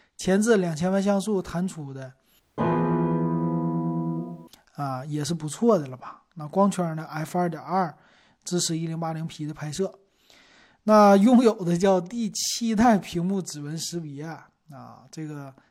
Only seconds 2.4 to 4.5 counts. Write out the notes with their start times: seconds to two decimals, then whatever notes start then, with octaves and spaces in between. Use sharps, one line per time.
2.58 E3 F3 B3 G#4 C5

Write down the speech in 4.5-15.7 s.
啊，也是不错的了吧？那光圈呢？f 二点二，支持一零八零 P 的拍摄。那拥有的叫第七代屏幕指纹识别啊，这个